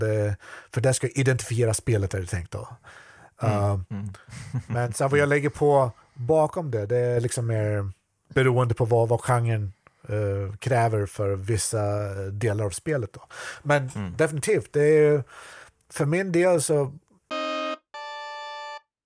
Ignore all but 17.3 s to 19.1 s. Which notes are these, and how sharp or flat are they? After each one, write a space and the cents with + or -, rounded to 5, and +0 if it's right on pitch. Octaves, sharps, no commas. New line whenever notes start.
C4 +40 D#4 +0 D#5 +0
D5 +0 A5 +0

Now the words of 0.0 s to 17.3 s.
Det, för det ska identifiera spelet är det tänkt då. Mm. Mm. men sen vad jag lägger på bakom det, det är liksom mer beroende på vad, vad genren uh, kräver för vissa delar av spelet. Då. Men mm. definitivt, det är, för min del så